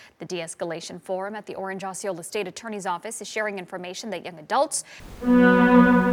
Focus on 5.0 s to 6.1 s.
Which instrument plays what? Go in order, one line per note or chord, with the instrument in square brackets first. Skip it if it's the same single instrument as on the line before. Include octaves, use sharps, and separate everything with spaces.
[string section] F#3 B3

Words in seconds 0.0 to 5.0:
The De Escalation Forum at the Orange Osceola State Attorney's Office is sharing information that young adults,